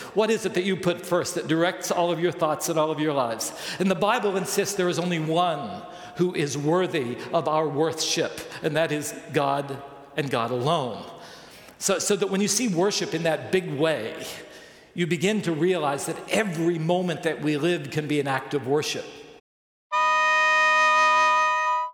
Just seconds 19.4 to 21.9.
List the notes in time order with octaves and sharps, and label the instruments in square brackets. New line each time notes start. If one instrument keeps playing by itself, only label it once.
[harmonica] D#5 B5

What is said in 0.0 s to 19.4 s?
What is it that you put first that directs all of your thoughts and all of your lives? And the Bible insists there is only one who is worthy of our worthship, and that is God and God alone. So, so that when you see worship in that big way, you begin to realize that every moment that we live can be an act of worship.